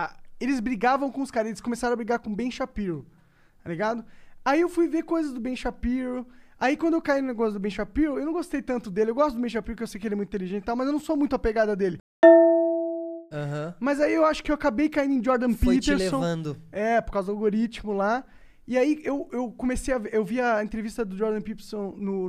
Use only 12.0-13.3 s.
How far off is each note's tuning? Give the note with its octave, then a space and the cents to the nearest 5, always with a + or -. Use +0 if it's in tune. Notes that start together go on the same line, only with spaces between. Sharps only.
E4 +35 E5 +5